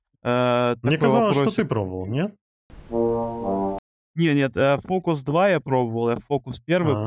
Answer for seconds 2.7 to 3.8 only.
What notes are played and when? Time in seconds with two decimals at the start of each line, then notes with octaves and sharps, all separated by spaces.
2.92 A#2
3.42 G2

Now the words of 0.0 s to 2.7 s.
э, Мне казалось, вопрос- что ты пробовал, нет?